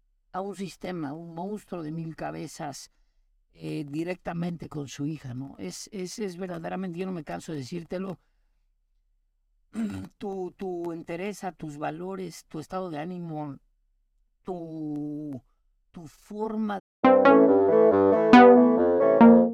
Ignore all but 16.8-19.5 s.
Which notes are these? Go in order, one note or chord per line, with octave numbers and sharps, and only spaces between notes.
G2 C4
E3 A3 C#4
G2
E3 A3
G2
E3 A3
G2 B3
E3 A3
F2
C3 E3 A3 C#4
F2 A#3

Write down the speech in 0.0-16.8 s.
a un sistema, un monstruo de mil cabezas, eh, directamente con su hija, ¿no? Es, es, es verdaderamente, yo no me canso de decírtelo, tu, tu entereza, tus valores, tu estado de ánimo, tu, tu forma